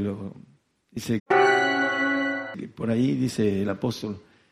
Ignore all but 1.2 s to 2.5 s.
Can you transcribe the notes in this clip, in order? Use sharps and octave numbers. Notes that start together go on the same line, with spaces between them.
A2 C3 C#4 F#4 G4 F#5 F#6 B6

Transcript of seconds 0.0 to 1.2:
lo dice,